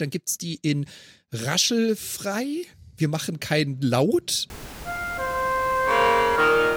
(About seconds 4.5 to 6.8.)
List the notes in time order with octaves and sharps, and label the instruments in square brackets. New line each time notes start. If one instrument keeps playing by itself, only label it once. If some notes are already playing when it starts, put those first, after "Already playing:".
[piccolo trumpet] F5
C5
[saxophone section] C#3 A#3
[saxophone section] A#2 D#3 [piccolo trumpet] F6